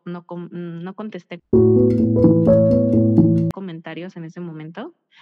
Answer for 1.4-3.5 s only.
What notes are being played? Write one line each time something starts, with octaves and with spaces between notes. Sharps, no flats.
A2 F#4
B3
A2
B4
E3
A2 C#5
B3
A2
E3